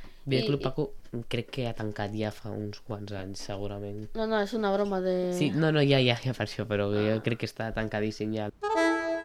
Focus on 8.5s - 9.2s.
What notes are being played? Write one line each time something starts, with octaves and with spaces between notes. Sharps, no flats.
G#4
A4
E4